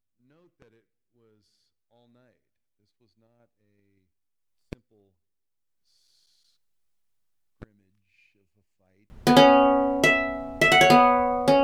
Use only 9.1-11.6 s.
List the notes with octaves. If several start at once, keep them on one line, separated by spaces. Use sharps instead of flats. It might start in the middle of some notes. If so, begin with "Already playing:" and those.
B3
C#4
E5
E5
F#5
C#5
B3
C#4